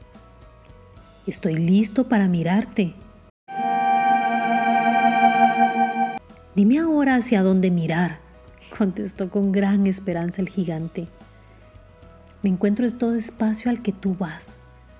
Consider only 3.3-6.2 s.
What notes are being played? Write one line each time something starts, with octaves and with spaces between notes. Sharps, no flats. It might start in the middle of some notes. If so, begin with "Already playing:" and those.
A#3 G5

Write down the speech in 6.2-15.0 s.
Dime ahora hacia dónde mirar, contestó con gran esperanza el gigante. Me encuentro en todo espacio al que tú vas.